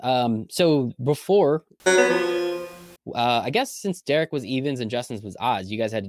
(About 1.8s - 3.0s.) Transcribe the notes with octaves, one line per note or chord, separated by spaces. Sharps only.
F#3
B3
F3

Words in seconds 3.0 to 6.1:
uh, I guess since Derek was evens and Justin's was odds, you guys had to